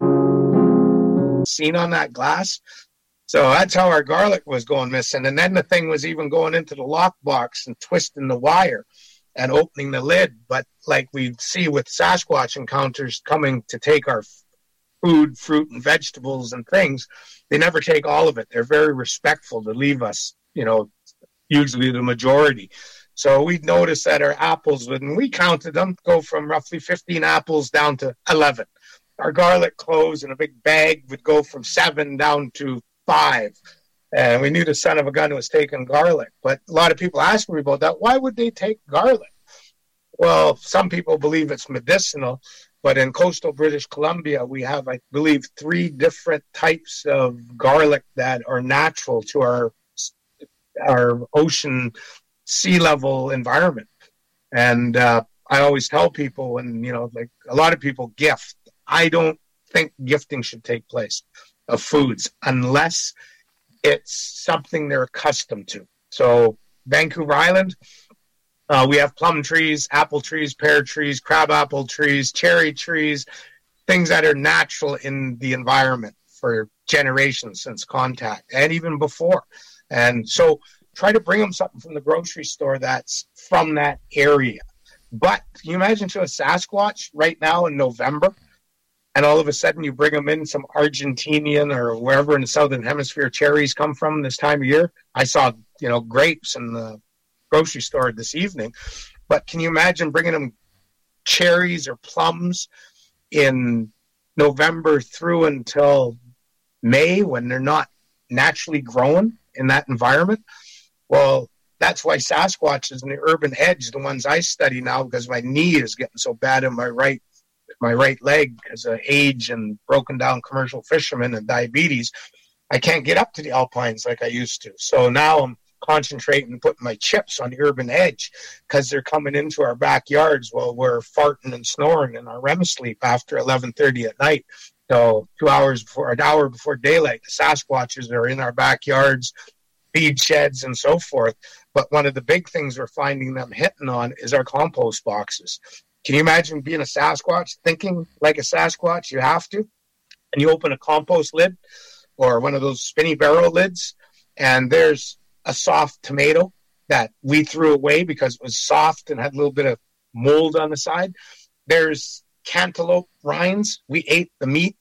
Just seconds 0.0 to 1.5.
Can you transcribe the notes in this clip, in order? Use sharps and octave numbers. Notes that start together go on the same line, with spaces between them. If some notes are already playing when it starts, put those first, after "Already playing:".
Already playing: C#3 F#3 C#4 F4 G#4
F3 G#3 C4 F4 G#4
C3 F#3 C#4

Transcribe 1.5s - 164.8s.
seen on that glass? So that's how our garlic was going missing. And then the thing was even going into the lockbox and twisting the wire and opening the lid. But like we see with Sasquatch encounters coming to take our food, fruit, and vegetables and things, they never take all of it. They're very respectful to leave us, you know, usually the majority. So we noticed that our apples, when we counted them, go from roughly 15 apples down to 11. Our garlic cloves in a big bag would go from seven down to five. And we knew the son of a gun was taking garlic. But a lot of people ask me about that. Why would they take garlic? Well, some people believe it's medicinal. But in coastal British Columbia, we have, I believe, three different types of garlic that are natural to our our ocean sea level environment. And uh, I always tell people, and you know, like a lot of people gift. I don't think gifting should take place of foods unless it's something they're accustomed to. So Vancouver Island, uh, we have plum trees, apple trees, pear trees, crabapple trees, cherry trees, things that are natural in the environment for generations since contact and even before. And so try to bring them something from the grocery store that's from that area. But can you imagine to a Sasquatch right now in November? And all of a sudden you bring them in some Argentinian or wherever in the southern hemisphere cherries come from this time of year. I saw, you know, grapes in the grocery store this evening. But can you imagine bringing them cherries or plums in November through until May when they're not naturally grown in that environment. Well, that's why Sasquatches and the urban edge, the ones I study now, because my knee is getting so bad in my right my right leg because of age and broken down commercial fishermen and diabetes. I can't get up to the alpines like I used to. So now I'm concentrating and putting my chips on the urban edge because they're coming into our backyards while we're farting and snoring in our REM sleep after 11:30 at night. So two hours before, an hour before daylight, the Sasquatches are in our backyards, feed sheds, and so forth. But one of the big things we're finding them hitting on is our compost boxes. Can you imagine being a Sasquatch, thinking like a Sasquatch? You have to. And you open a compost lid or one of those spinny barrel lids, and there's a soft tomato that we threw away because it was soft and had a little bit of mold on the side. There's cantaloupe rinds. We ate the meat